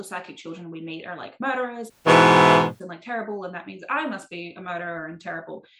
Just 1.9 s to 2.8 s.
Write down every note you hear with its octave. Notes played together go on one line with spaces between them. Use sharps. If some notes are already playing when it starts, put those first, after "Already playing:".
G#2 B2 E3